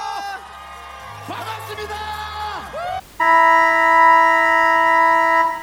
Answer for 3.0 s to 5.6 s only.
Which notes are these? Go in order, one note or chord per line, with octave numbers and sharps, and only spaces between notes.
E4 A#5 B5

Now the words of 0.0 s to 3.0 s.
반갑습니다!